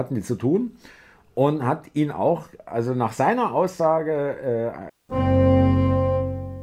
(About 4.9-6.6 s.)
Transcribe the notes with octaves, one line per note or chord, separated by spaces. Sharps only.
F#1 C4